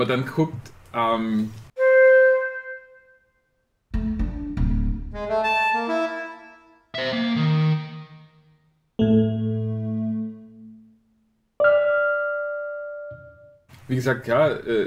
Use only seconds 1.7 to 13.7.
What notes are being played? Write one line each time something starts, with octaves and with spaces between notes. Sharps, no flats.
C5
A3
D4
D1
G#3
A3
A5
A#3
E4
C5 E5
A#3
D#3
A2 A3
D5 F6